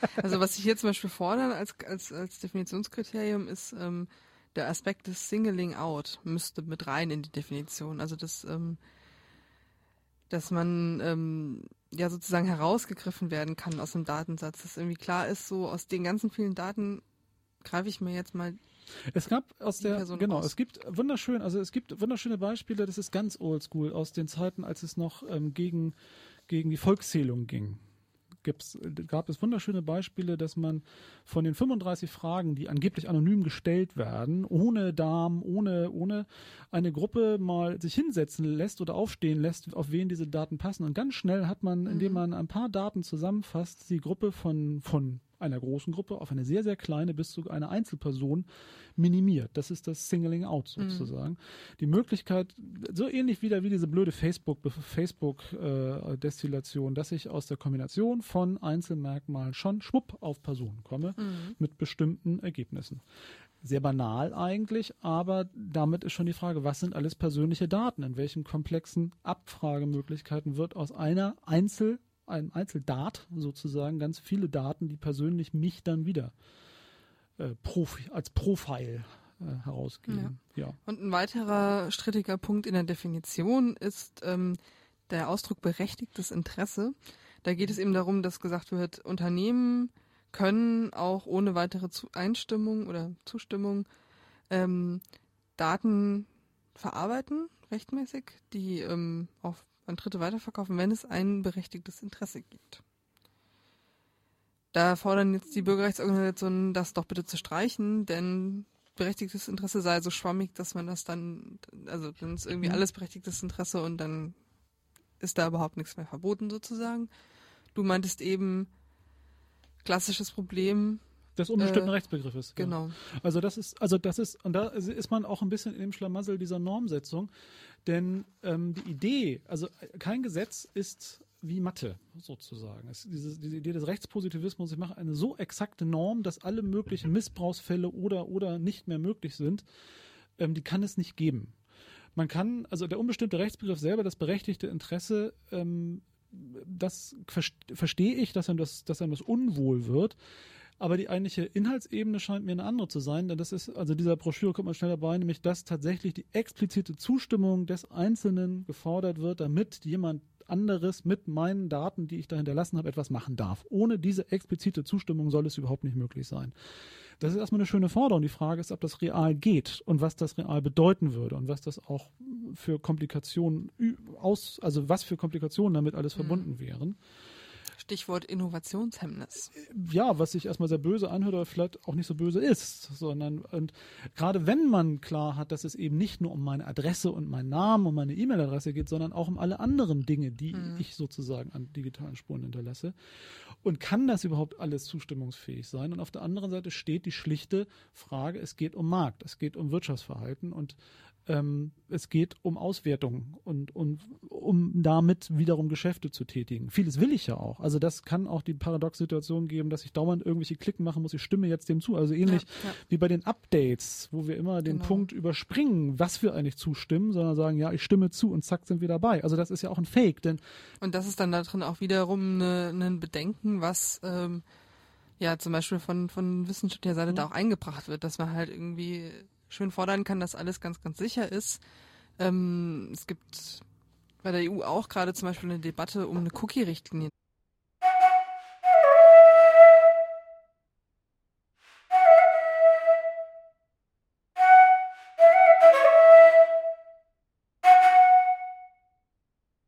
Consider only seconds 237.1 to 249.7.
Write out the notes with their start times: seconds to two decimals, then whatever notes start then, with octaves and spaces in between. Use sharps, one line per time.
237.83 F#5
238.00 F#5
238.64 F#5
238.74 E5
238.84 C#5
238.93 E5
241.91 F#5
242.06 E5
242.18 F#5
242.32 E5
244.38 F#5
245.19 E5
245.33 F#5
245.46 E5
245.60 E5
245.72 C#5
245.85 E5
247.64 F#5
247.82 F#5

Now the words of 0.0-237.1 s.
also was ich hier zum Beispiel fordern als, als, als Definitionskriterium ist ähm, der Aspekt des Singling Out müsste mit rein in die Definition. Also das, ähm, dass man ähm, ja sozusagen herausgegriffen werden kann aus dem Datensatz, dass irgendwie klar ist, so aus den ganzen vielen Daten greife ich mir jetzt mal Es gab aus der, Person genau, raus. es gibt wunderschön, also es gibt wunderschöne Beispiele, das ist ganz oldschool aus den Zeiten, als es noch ähm, gegen, gegen die Volkszählung ging. Gibt's, gab es wunderschöne Beispiele, dass man von den 35 Fragen, die angeblich anonym gestellt werden, ohne Damen, ohne, ohne eine Gruppe mal sich hinsetzen lässt oder aufstehen lässt, auf wen diese Daten passen. Und ganz schnell hat man, indem man ein paar Daten zusammenfasst, die Gruppe von, von einer großen Gruppe auf eine sehr, sehr kleine bis zu einer Einzelperson minimiert. Das ist das Singling Out sozusagen. Die Möglichkeit, so ähnlich wieder wie diese blöde Facebook, Facebook äh, Destillation, dass ich aus der Kombination von Einzelmerkmalen schon schwupp auf Personen komme mit bestimmten Ergebnissen. Sehr banal eigentlich, aber damit ist schon die Frage, was sind alles persönliche Daten? In welchen komplexen Abfragemöglichkeiten wird aus einer Einzel einem Einzeldat sozusagen ganz viele Daten, die persönlich mich dann wieder äh, Profi, als Profile äh, herausgeben. Ja. Und ein weiterer strittiger Punkt in der Definition ist ähm, der Ausdruck berechtigtes Interesse. Da geht es eben darum, dass gesagt wird, Unternehmen können auch ohne weitere Zu Einstimmung oder Zustimmung ähm, Daten verarbeiten, rechtmäßig, die ähm, auch an Dritte weiterverkaufen, wenn es ein berechtigtes Interesse gibt. Da fordern jetzt die Bürgerrechtsorganisationen, das doch bitte zu streichen, denn berechtigtes Interesse sei so schwammig, dass man das dann, also dann ist irgendwie Mhm. alles berechtigtes Interesse und dann ist da überhaupt nichts mehr verboten sozusagen. Du meintest eben klassisches Problem, Des unbestimmten Äh, Rechtsbegriffes. ja. genau. Also das ist, also das ist, und da ist man auch ein bisschen in dem Schlamassel dieser Normsetzung, denn ähm, die Idee, also kein Gesetz ist wie Mathe sozusagen. Es, diese, diese Idee des Rechtspositivismus, ich mache eine so exakte Norm, dass alle möglichen Missbrauchsfälle oder oder nicht mehr möglich sind, ähm, die kann es nicht geben. Man kann, also der unbestimmte Rechtsbegriff selber, das berechtigte Interesse, ähm, das verst- verstehe ich, dass einem das, dass einem das unwohl wird. Aber die eigentliche Inhaltsebene scheint mir eine andere zu sein, denn das ist, also dieser Broschüre kommt man schnell dabei, nämlich dass tatsächlich die explizite Zustimmung des Einzelnen gefordert wird, damit jemand anderes mit meinen Daten, die ich da hinterlassen habe, etwas machen darf. Ohne diese explizite Zustimmung soll es überhaupt nicht möglich sein. Das ist erstmal eine schöne Forderung. Die Frage ist, ob das real geht und was das real bedeuten würde und was das auch für Komplikationen aus, also was für Komplikationen damit alles verbunden wären. Stichwort Innovationshemmnis. ja, was sich erstmal sehr böse anhört, aber vielleicht auch nicht so böse ist, sondern und gerade wenn man klar hat, dass es eben nicht nur um meine Adresse und meinen Namen und meine E-Mail-Adresse geht, sondern auch um alle anderen Dinge, die ich sozusagen an digitalen Spuren hinterlasse. Und kann das überhaupt alles zustimmungsfähig sein? Und auf der anderen Seite steht die schlichte Frage, es geht um Markt, es geht um Wirtschaftsverhalten und ähm, es geht um Auswertung und, und um damit wiederum Geschäfte zu tätigen. Vieles will ich ja auch. Also das kann auch die Paradox-Situation geben, dass ich dauernd irgendwelche Klicken machen muss, ich stimme jetzt dem zu. Also ähnlich Ja, ja. wie bei den Updates, wo wir immer den Genau. Punkt überspringen, was wir eigentlich zustimmen, sondern sagen, ja, ich stimme zu und zack sind wir dabei. Also das ist ja auch ein Fake, denn Und das ist dann da drin auch wiederum ne, ein Bedenken, was ähm, ja zum Beispiel von, von wissenschaftlicher Seite da auch eingebracht wird, dass man halt irgendwie schön fordern kann, dass alles ganz, ganz sicher ist. Ähm, es gibt bei der EU auch gerade zum Beispiel eine Debatte um eine Cookie-Richtlinie.